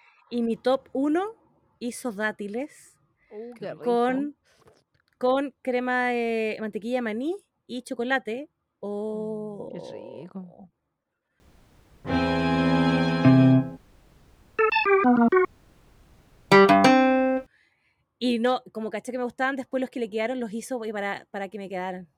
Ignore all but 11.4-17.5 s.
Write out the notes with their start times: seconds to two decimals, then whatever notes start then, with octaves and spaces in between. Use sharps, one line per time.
12.06 E2 C4 G#5
13.25 C3
14.59 A4
14.72 A5
14.85 G4
15.04 B3
15.17 A#3
15.32 F#4
16.52 G3
16.69 G2
16.84 C4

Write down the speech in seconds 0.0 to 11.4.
Y mi top 1 hizo dátiles Uh, con, con crema de mantequilla de maní y chocolate. Oh, qué rico.